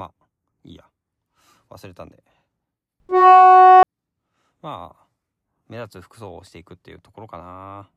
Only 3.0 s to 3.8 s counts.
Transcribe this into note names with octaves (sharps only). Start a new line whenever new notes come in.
F#4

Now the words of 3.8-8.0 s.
まあ、目立つ服装をしていくっていうところかな。